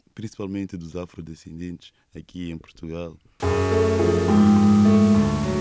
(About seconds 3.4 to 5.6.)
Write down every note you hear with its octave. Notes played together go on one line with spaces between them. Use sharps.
F#2 G#4
A3 A4
F3 G#4
G#2 G4
G#2
A3
D2
F#3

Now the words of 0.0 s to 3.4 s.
principalmente dos afrodescendentes aqui em Portugal.